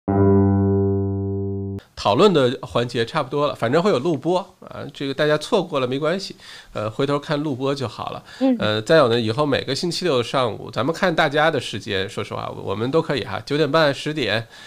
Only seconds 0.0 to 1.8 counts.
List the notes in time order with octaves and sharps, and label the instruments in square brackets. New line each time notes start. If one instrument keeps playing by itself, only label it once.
[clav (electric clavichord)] G2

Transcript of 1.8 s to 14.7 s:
讨论的环节差不多了，反正会有录播啊，这个大家错过了没关系，呃，回头看录播就好了，呃，再有呢，以后每个星期六上午咱们看大家的时间，说实话我们都可以哈，九点半十点，